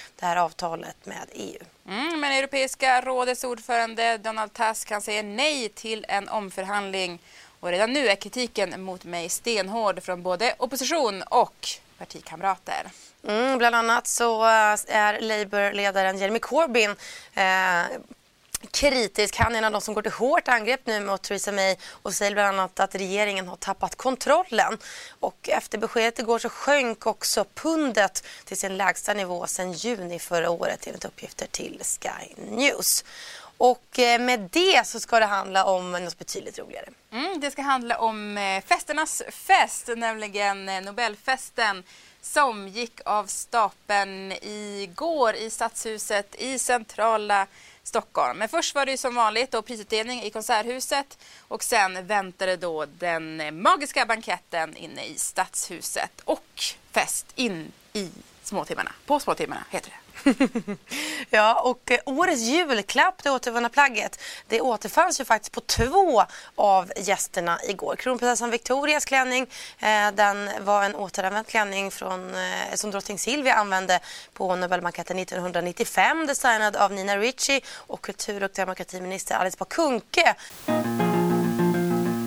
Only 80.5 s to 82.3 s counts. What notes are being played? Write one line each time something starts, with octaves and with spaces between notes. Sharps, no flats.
A#2 D#4
A#2
F3 G#4
F3
A#2
A#2
F3
F3
A#2
A#2